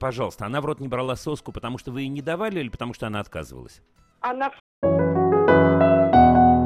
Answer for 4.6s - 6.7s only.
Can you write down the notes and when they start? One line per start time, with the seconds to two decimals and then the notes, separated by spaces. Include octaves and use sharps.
4.83 F#2 E3 C#5
4.99 B4
5.15 F#4
5.32 G#4
5.48 F#2 E3 B4
5.81 E5
6.13 E2 B2 F#5
6.35 F#5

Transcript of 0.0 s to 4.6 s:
пожалуйста, она в рот не брала соску, потому что вы ей не давали или потому что она отказывалась? Она